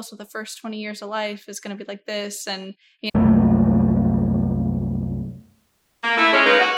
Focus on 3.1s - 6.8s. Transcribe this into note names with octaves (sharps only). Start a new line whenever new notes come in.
C2 F#2 A3 A#3
A#3
A3 E4
G#3 C#4
G#3 A#3 C#4 D#4 B4
F#4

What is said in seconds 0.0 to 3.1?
so the first 20 years of life is going to be like this. And, you